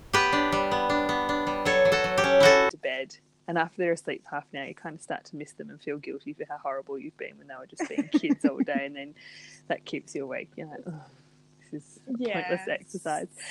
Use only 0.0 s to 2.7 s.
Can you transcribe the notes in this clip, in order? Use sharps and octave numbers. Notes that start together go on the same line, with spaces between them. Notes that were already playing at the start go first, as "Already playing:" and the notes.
B3 G4 B4
D4
G3
B3
D4
B3
D4
G3
F#3 A4 C#5
F#3
F#4 A4
F#3
G4
C#4
E4 F#4 A4